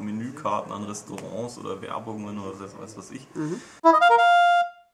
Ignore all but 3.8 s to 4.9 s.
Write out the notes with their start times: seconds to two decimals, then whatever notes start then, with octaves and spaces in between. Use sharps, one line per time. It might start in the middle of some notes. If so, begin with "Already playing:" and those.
3.85 E4
3.93 D#5
4.01 F5
4.10 A#4
4.18 F5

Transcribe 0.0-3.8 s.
Menükarten an Restaurants oder Werbungen oder was weiß ich. Mhm.